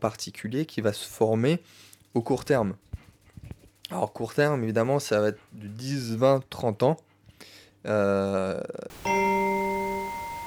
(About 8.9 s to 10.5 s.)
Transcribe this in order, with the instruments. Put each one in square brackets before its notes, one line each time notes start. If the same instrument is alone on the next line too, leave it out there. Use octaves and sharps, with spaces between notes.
[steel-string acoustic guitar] G3 [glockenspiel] A#5 C7